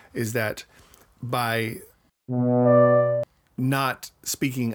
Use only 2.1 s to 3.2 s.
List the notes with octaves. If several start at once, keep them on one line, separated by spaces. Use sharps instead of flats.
B2
D5